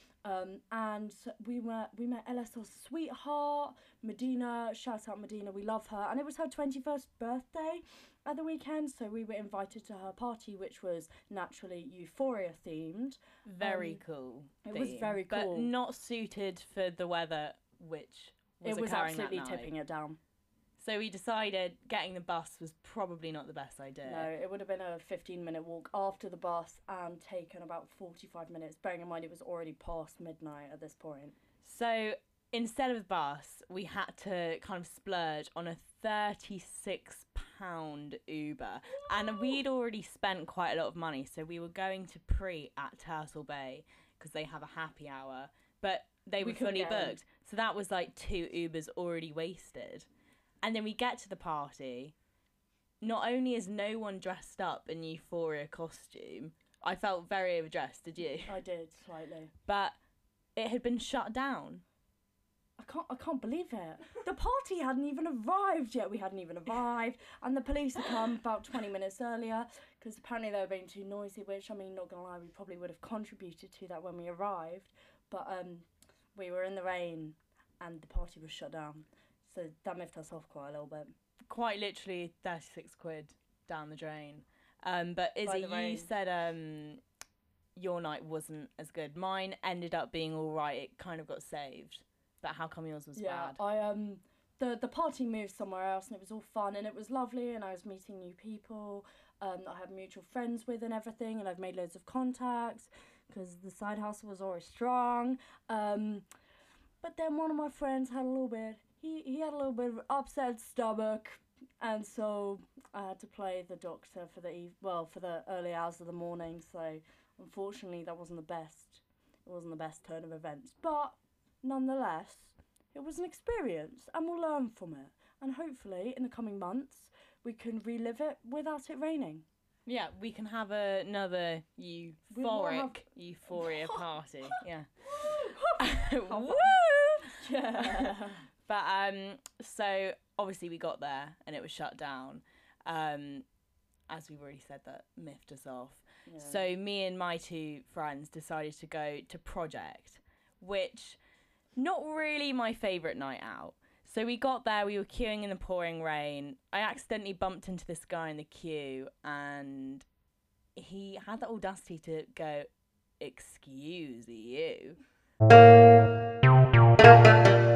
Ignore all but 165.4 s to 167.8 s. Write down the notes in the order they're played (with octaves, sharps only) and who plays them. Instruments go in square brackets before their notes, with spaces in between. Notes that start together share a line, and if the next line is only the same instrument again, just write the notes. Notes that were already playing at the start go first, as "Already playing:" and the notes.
Already playing: [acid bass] A2
[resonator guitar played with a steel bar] A#3
[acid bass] C3
A#2
[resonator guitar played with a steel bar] A3
[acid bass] A#2 [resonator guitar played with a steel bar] A#3
[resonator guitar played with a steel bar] A3
G3